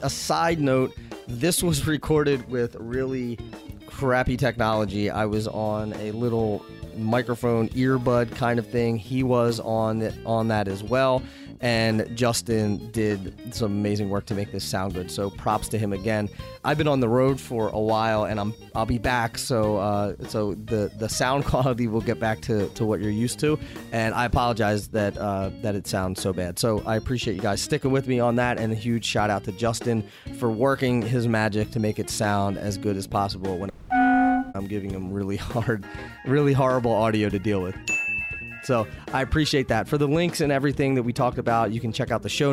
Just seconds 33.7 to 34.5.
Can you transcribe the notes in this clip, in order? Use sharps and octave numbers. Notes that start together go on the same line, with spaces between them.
C4 F#5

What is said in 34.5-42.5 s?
I'm giving him really hard, really horrible audio to deal with. So I appreciate that. For the links and everything that we talked about, you can check out the show